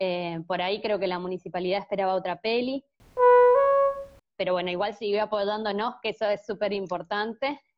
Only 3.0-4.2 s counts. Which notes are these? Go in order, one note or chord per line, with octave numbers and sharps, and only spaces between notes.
B4
C#5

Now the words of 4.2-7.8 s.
pero bueno, igual siguió apoyándonos, que eso es súper importante,